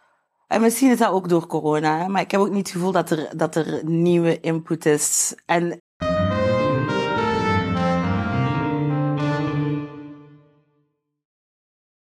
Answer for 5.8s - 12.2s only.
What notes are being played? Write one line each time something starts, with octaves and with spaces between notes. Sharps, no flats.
F2 D#5
G2
A2 C5
A#2
D3
C3
D#3
G3 A#4
G3
A2 A4
F2
G2
F2
C4
G2 A#3
A2
C3
D3
D#3
D3
C4
D3 D4
D#3
D3